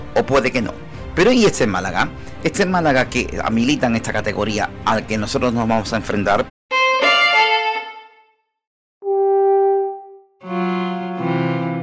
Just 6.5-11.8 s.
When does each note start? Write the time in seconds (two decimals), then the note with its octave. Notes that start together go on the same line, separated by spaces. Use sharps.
6.71 C5
7.01 D5 F5
7.35 A4
9.05 G4
10.45 F#3 F4
11.19 C3 E3 F4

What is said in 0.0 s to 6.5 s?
o puede que no. Pero ¿y este Málaga? Este Málaga que milita en esta categoría al que nosotros nos vamos a enfrentar,